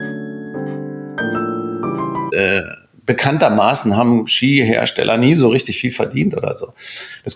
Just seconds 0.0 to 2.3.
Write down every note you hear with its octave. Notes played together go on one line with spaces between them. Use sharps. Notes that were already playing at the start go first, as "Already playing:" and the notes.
Already playing: D3 F#3 A3 C#4 G#6
D3 G3 C4
A2 F3 A#3 D4 G6
E6
C#3 E3 G3 D6
C6
B5